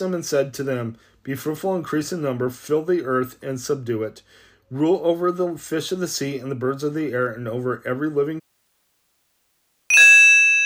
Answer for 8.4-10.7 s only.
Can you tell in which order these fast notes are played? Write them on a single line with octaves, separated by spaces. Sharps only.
D#7 E7 G#6